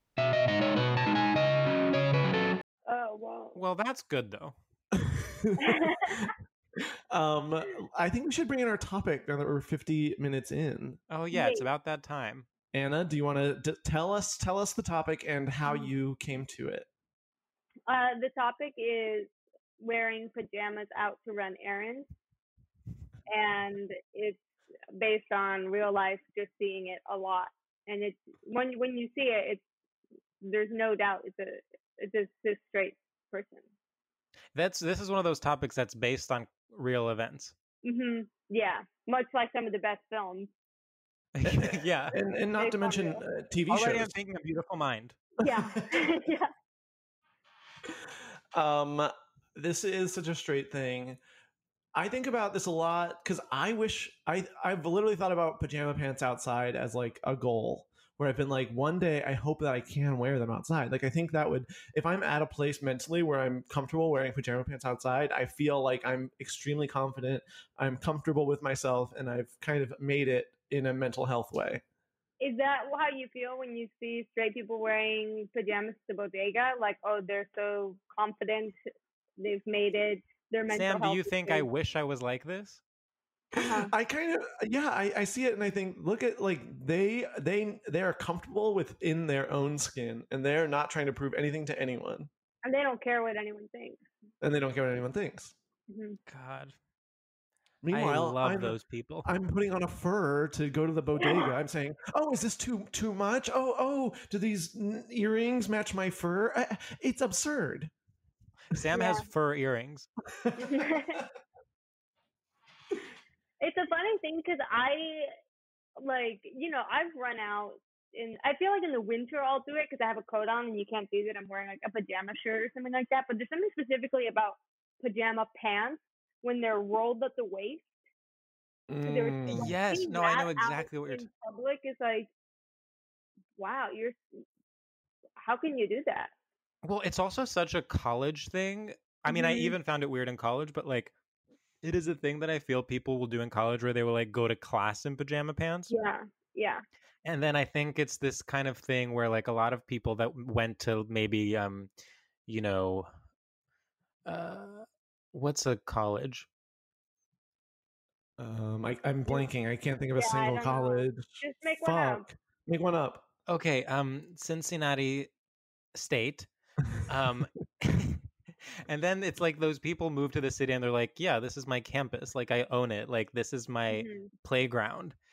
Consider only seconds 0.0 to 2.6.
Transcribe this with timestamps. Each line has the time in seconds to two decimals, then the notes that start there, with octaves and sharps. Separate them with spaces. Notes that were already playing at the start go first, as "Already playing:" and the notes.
0.18 B2 E5
0.33 D#5
0.48 G#3 D#4 D#5
0.61 C#5
0.76 B2 B4
0.97 A5
1.06 G#3 D#4
1.15 G#5
1.35 C#3 D#5
1.65 F#3 C#4
1.93 C#3 C#5
2.14 B4
2.24 F#3 C#4
2.33 A4